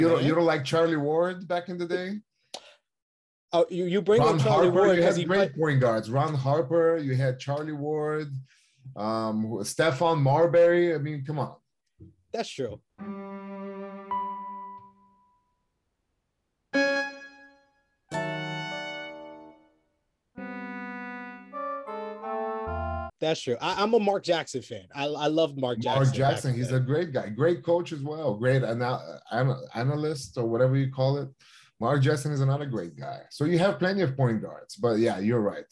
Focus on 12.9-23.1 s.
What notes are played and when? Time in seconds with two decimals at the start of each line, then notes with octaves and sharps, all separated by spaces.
13.00 G3
14.11 B5
16.74 C#4 G#5
18.12 D#2 D#3 F#3 E5 F#5 A5
18.72 D5
20.38 G3 B3 C4
21.53 C#4 D5
21.87 G#3 A4 C6
22.22 A3 A#3 A4 E5 G5
22.67 E2 F4